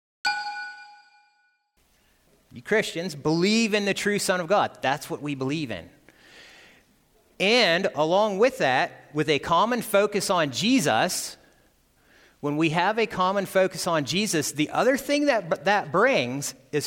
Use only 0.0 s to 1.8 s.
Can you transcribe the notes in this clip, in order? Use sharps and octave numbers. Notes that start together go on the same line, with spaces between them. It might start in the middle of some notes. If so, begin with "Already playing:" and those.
G#5 F#6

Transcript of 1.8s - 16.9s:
you Christians, believe in the true Son of God. That's what we believe in. And along with that, with a common focus on Jesus, when we have a common focus on Jesus, the other thing that that brings is